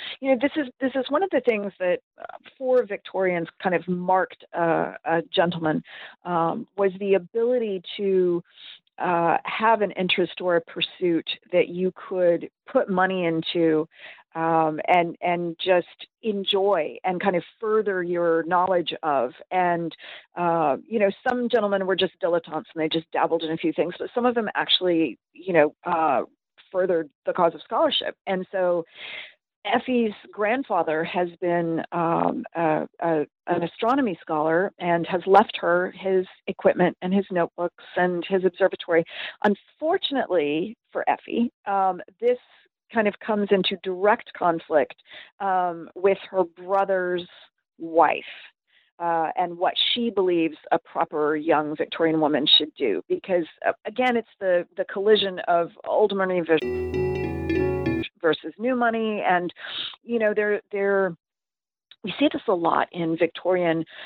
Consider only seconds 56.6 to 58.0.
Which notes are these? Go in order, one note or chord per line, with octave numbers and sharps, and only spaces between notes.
E2 F#4
C#3 F#3 C#4 F#4
F#4
E2 E4
E4
C#3 F#3 C#4 F#4
B2 E4